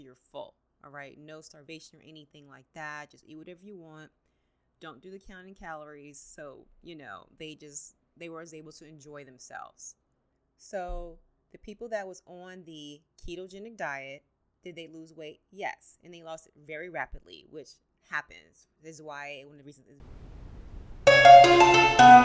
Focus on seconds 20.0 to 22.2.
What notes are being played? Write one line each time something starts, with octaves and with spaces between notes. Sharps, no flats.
C#5
F5
F4
A5
A4
B3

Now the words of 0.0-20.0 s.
you're full, all right? No starvation or anything like that. Just eat whatever you want. Don't do the counting calories. So, you know, they just, they were able to enjoy themselves. So the people that was on the ketogenic diet, did they lose weight? Yes. And they lost it very rapidly, which happens. This is why one of the reasons it's